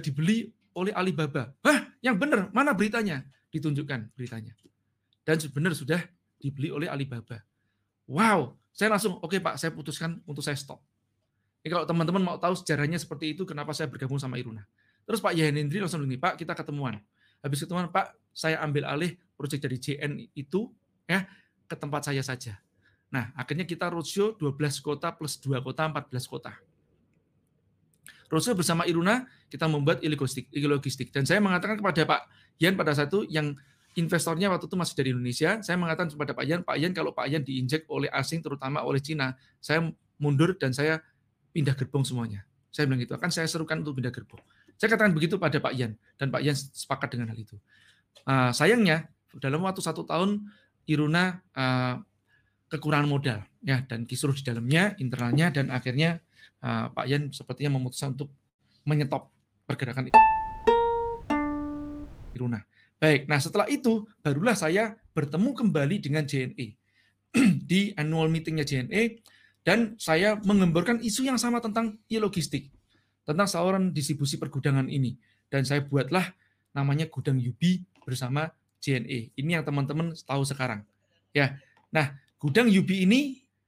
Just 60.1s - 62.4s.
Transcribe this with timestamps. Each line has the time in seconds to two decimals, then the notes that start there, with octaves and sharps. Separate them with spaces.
60.14 A5
60.67 A#4
61.30 D4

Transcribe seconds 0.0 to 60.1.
dibeli oleh Alibaba. Hah, yang benar, mana beritanya? Ditunjukkan beritanya. Dan sebenarnya sudah dibeli oleh Alibaba. Wow, saya langsung, oke okay, Pak, saya putuskan untuk saya stop. Ini kalau teman-teman mau tahu sejarahnya seperti itu, kenapa saya bergabung sama Iruna. Terus Pak Yahenindri langsung begini, Pak, kita ketemuan. Habis ketemuan, Pak, saya ambil alih proyek dari JN itu ya ke tempat saya saja. Nah, akhirnya kita roadshow 12 kota plus 2 kota, 14 kota. Roadshow bersama Iruna, kita membuat e-logistik. logistik Dan saya mengatakan kepada Pak Yan pada satu yang investornya waktu itu masih dari Indonesia, saya mengatakan kepada Pak Yan, Pak Yan kalau Pak Yan diinjek oleh asing terutama oleh Cina, saya mundur dan saya pindah gerbong semuanya. Saya bilang gitu, akan saya serukan untuk pindah gerbong. Saya katakan begitu pada Pak Yan dan Pak Yan sepakat dengan hal itu. Uh, sayangnya dalam waktu satu tahun Iruna uh, kekurangan modal ya dan kisruh di dalamnya internalnya dan akhirnya uh, Pak Yan sepertinya memutuskan untuk menyetop pergerakan